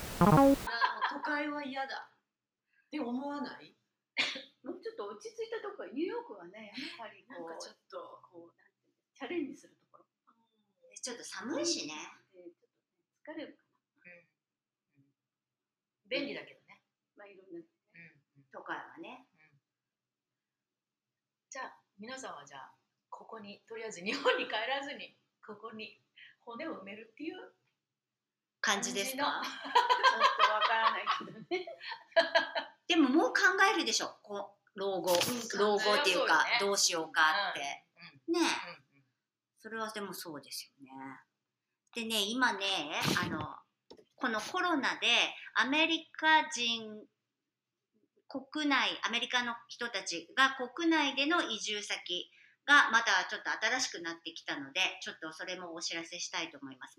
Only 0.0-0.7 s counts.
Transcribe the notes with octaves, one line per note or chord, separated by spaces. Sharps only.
F3
G#3
D#3
C#4